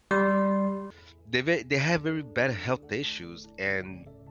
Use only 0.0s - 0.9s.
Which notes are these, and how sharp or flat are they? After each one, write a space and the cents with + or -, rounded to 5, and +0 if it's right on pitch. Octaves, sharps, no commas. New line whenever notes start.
G3 +0 C6 +0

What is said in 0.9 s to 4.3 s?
they they have very bad health issues and